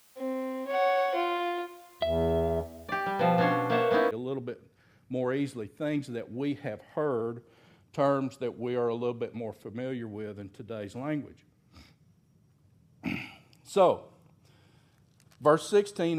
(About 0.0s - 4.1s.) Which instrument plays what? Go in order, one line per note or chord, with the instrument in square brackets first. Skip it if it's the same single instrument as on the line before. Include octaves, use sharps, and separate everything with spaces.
[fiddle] C4
C#5 F#5
F4
[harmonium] E2 [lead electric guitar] E5
[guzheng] G4 D5
G3
B2 F3
B2 C#4 D4 C#5 C6
A#3 C5 C#5 E5 F#5 A5
A#3 B3 C#4 D#4 E4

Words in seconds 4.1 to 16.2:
a little bit more easily. Things that we have heard, terms that we are a little bit more familiar with in today's language. so, verse 16